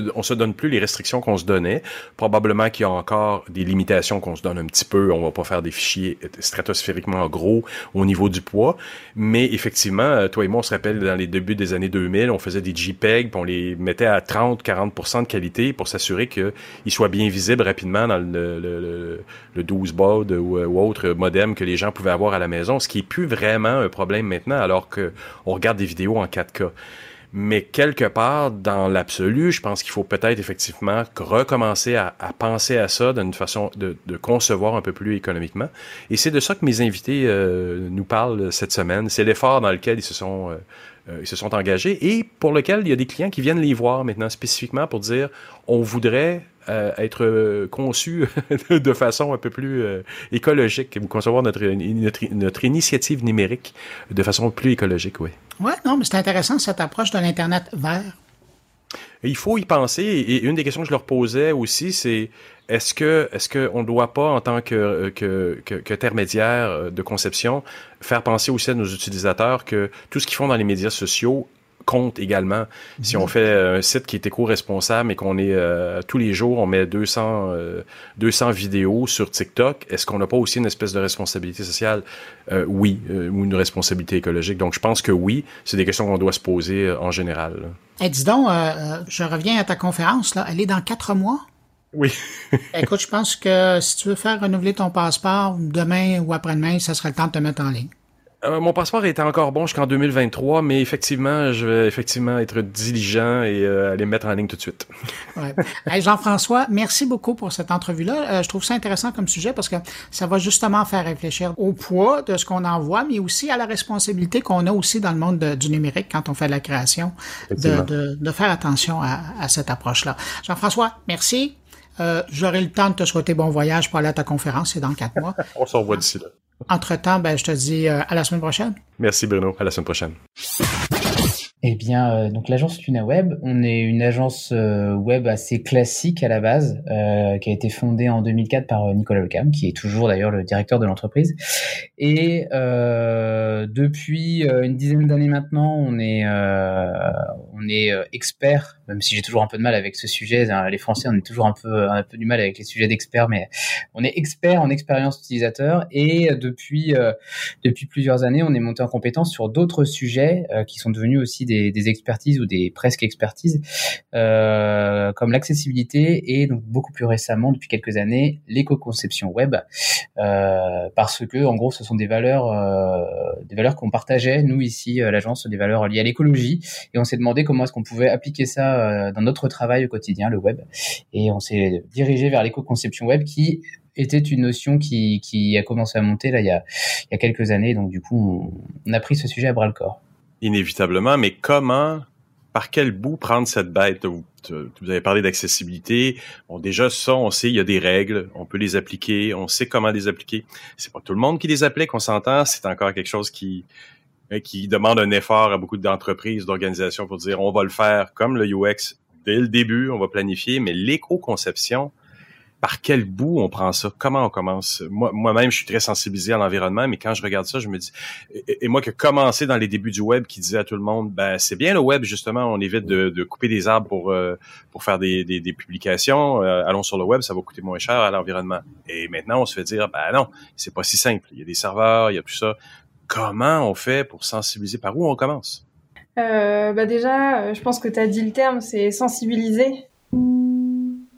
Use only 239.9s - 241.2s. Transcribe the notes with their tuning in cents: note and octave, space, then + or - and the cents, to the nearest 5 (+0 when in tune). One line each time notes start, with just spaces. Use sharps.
B3 +25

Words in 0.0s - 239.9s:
on se donne plus les restrictions qu'on se donnait. Probablement qu'il y a encore des limitations qu'on se donne un petit peu. On va pas faire des fichiers stratosphériquement gros au niveau du poids. Mais effectivement, euh, toi et moi, on se rappelle dans les débuts des années 2000, on faisait des JPEG, puis on les mettait à 30-40% de qualité pour s'assurer qu'ils soient bien visibles rapidement dans le, le, le, 12 baud ou, ou, autre modem que les gens pouvaient avoir à la maison, ce qui est plus vraiment un problème maintenant qu'on regarde des vidéos en 4K. Mais quelque part, dans l'absolu, je pense qu'il faut peut-être effectivement recommencer à, penser à ça d'une façon de, concevoir un peu plus économiquement. Et c'est de ça que mes invités euh, nous parlent cette semaine. C'est l'effort dans lequel ils se sont euh, euh, ils se sont engagés et pour lequel il y a des clients qui viennent les voir maintenant spécifiquement pour dire on voudrait euh, être euh, conçu de façon un peu plus écologique, vous concevoir notre, notre, initiative numérique de façon plus écologique, oui. Oui, non, mais c'est intéressant cette approche de l'Internet vert. Il faut y penser et une des questions que je leur posais aussi, c'est est-ce que est-ce qu'on ne doit pas, en tant que, que, qu'intermédiaire de conception, faire penser aussi à nos utilisateurs que tout ce qu'ils font dans les médias sociaux compte également. Si on fait un site qui est éco-responsable et qu'on est euh, tous les jours, on met 200, 200 euh, vidéos sur TikTok, est-ce qu'on n'a pas aussi une espèce de responsabilité sociale? Euh, oui, ou une responsabilité écologique. Donc, je pense que oui, c'est des questions qu'on doit se poser en général. Et eh, dis donc, je reviens à ta conférence, là. Elle est dans quatre mois? Oui. Écoute, je pense que si tu veux faire renouveler ton passeport demain ou après-demain, ça sera le temps de te mettre en ligne. Euh, mon passeport était encore bon jusqu'en 2023, mais effectivement, je vais effectivement être diligent et euh, aller mettre en ligne tout de suite. ouais. Jean-François, merci beaucoup pour cette entrevue-là. Euh, je trouve ça intéressant comme sujet parce que ça va justement faire réfléchir au poids de ce qu'on envoie, mais aussi à la responsabilité qu'on a aussi dans le monde du numérique quand on fait la création, de, de, de, faire attention à, à cette approche-là. Jean-François, merci. Euh, J'aurai le temps de te souhaiter bon voyage pour aller à ta conférence, c'est dans quatre mois. On se revoit d'ici là. Entre-temps, ben, je te dis euh, à la semaine prochaine. Merci Bruno, à la semaine prochaine. Eh bien, euh, donc l'agence Web, on est une agence euh, web assez classique à la base, euh, qui a été fondée en 2004 par Nicolas Lecam, qui est toujours d'ailleurs le directeur de l'entreprise. Et depuis une dizaine d'années maintenant, on est on est expert, même si j'ai toujours un peu de mal avec ce sujet. Hein, les Français, on est toujours un peu un peu du mal avec les sujets d'experts, mais on est expert en expérience utilisateur. Et depuis depuis plusieurs années, on est monté en compétence sur d'autres sujets qui sont devenus aussi des, expertises ou des presque expertises, euh, comme l'accessibilité et donc beaucoup plus récemment, depuis quelques années, l'éco-conception web, euh, parce que en gros, ce sont des valeurs, euh, des valeurs qu'on partageait nous ici l'agence, des valeurs liées à l'écologie, et on s'est demandé comment est-ce qu'on pouvait appliquer ça dans notre travail au quotidien, le web, et on s'est dirigé vers l'éco-conception web qui était une notion qui, a commencé à monter là il y a, il y a quelques années. Donc du coup, on a pris ce sujet à bras le corps inévitablement, mais comment, par quel bout prendre cette bête? Vous, avez parlé d'accessibilité. Bon, déjà, ça, on sait, il y a des règles, on peut les appliquer, on sait comment les appliquer. C'est pas tout le monde qui les applique, on s'entend, c'est encore quelque chose qui, qui demande un effort à beaucoup d'entreprises, d'organisations pour dire on va le faire comme le UX dès le début, on va planifier, mais l'éco-conception, par quel bout on prend ça? Comment on commence? Moi, moi-même, je suis très sensibilisé à l'environnement, mais quand je regarde ça, je me dis, et, moi qui commencé dans les débuts du web, qui disait à tout le monde, ben c'est bien le web, justement, on évite de, couper des arbres pour euh, pour faire des, des, publications. Euh, allons sur le web, ça va coûter moins cher à l'environnement. Et maintenant, on se fait dire, ben non, c'est pas si simple. Il y a des serveurs, il y a tout ça. Comment on fait pour sensibiliser? Par où on commence? Euh, bah déjà, euh, je pense que tu as dit le terme, c'est sensibiliser.